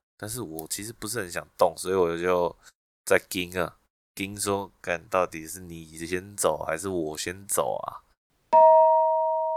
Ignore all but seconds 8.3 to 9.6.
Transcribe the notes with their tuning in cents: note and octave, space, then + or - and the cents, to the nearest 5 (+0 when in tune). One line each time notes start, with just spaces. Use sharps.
D#5 +45 A#5 +10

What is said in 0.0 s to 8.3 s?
但是我其实不是很想动，所以我就在盯啊。盯说，看到底是你先走还是我先走啊？